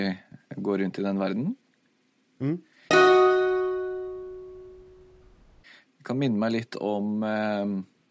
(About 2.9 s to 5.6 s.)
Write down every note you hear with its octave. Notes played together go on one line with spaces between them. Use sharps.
F#4 D#5